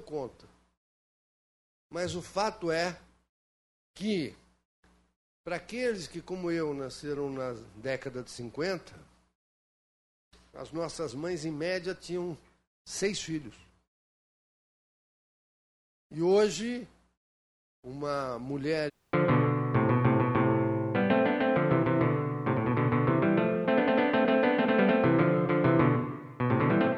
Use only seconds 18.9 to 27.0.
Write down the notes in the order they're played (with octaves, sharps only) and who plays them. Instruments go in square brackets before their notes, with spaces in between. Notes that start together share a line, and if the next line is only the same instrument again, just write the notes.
[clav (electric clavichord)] D3 F3
B2 D3
A2 C3
B2
A2 C3
B2
A2 C3
G3 B3
A3 C4
B3 D4
A3 C4
D3 F3
C3 E3
C3 E3
B2 D3
A2 C3
A2
B2
B2 D3
B2 D3
C3 E3
E3 G3
F3 A3
A3 C4
B3 D4
A3 C4
B3 D4
A3 C4
A3 C4
B3 D4
A3 C4
A3 C4
G3 B3
A3 C4
C3 E3
D3 F3
D3 F3
C3 E3
B2 D3
B2
A2 C3
B2 D3
E3 G3
A3 C4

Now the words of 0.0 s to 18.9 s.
conta. Mas o fato é que, para aqueles que, como eu, nasceram na década de 50, as nossas mães, em média, tinham seis filhos. E hoje, uma mulher